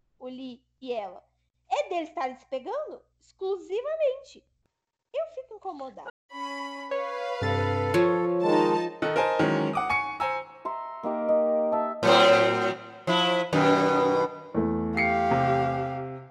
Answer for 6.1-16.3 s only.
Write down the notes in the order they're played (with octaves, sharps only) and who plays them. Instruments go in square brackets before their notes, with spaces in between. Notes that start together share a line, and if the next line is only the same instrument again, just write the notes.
[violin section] C#4 B5
[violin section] B4 F5 [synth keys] C#5
[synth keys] G2 C3 A6 [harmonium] A4
[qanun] F3 [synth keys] C#5
[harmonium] D#3 G#3 [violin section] D#4 A5
[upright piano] D#3 D#4 A4 F#6
A#4 C5 D#5 G#5 A5
D#3 E3 F#3 G#3 C#4
F#5 D6 D#6
G#5 C#6 C#7
C5 G#5 A#5 E6
[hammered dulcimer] E5 A#5 C6
A#3 D#4 G4 A#4
D#5
E5 A5
[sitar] A2 F#3 C4
F3 E4
F#2 B2 D#3
[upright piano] E2 A3
[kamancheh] G4 F5 [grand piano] C7 C#7
[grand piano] C3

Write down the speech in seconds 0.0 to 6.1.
o Lee e ela. É deles estarem se pegando exclusivamente. Eu fico incomodada.